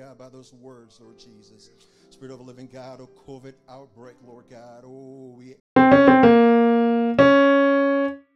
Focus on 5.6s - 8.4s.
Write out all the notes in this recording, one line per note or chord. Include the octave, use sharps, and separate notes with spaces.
C4
C#4
C4
A#3
C#4